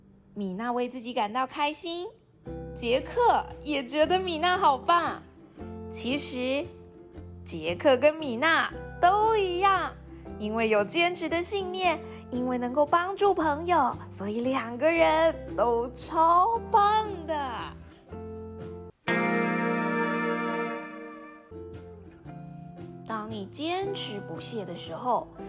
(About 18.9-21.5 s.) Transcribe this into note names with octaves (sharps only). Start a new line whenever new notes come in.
F3 G#3 A#3 D#4 A#4 D5 E6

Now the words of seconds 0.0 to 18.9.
米娜为自己感到开心，杰克也觉得米娜好棒。其实，杰克跟米娜都一样，因为有坚持的信念，因为能够帮助朋友，所以两个人都超棒的。